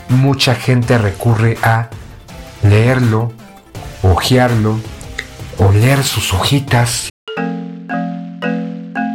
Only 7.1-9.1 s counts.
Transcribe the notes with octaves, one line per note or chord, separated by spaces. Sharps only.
A4
F3 A3 C4 A#4
F3 A3 C4
F3 A3 C4 B4
A3 C4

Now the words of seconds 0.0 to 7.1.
mucha gente recurre a leerlo, hojearlo, o leer sus hojitas